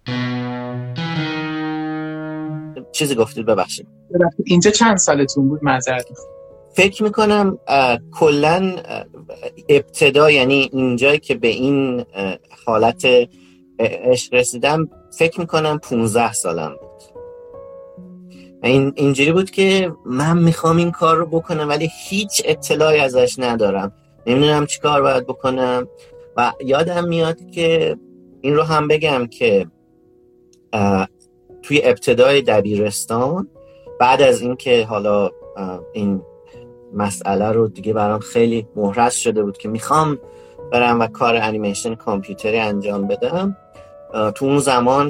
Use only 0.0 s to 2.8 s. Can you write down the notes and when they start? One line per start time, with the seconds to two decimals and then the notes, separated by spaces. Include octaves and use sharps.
0.08 B2
0.98 E3
1.16 D#3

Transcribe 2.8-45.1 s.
چیزی گفتید ببخشید. اینجا چند سالتون بود؟ معذرت فکر می‌کنم کلا ابتدا یعنی اینجایی که به این حالت عشق رسیدم فکر می‌کنم 15 سالم بود. این اینجوری بود که من می‌خوام این کار رو بکنم ولی هیچ اطلاعی ازش ندارم. نمی‌دونم چی کار باید بکنم. و یادم میاد که این رو هم بگم که توی ابتدای دبیرستان بعد از اینکه حالا این مسئله رو دیگه برام خیلی محرز شده بود که می‌خوام برم و کار انیمیشن کامپیوتری انجام بدم تو اون زمان